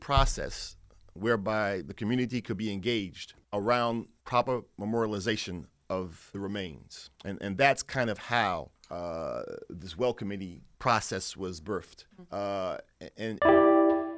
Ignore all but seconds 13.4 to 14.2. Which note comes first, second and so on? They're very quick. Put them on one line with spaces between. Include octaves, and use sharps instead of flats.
D5 E4 G4